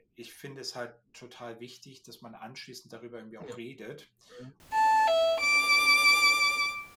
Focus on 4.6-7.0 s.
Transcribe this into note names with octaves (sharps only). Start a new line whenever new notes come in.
A5
E5
D6